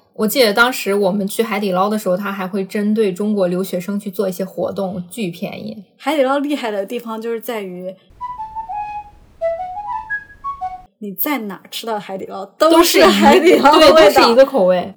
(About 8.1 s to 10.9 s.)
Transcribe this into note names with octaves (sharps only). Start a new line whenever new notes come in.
B5
A5
A5
F#5
G#5
E5
F#5
G#5
B5
A5
G#6
C#6
F#5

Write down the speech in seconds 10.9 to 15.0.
你在哪儿吃到海底捞都是海底捞的味道，都是一个口味。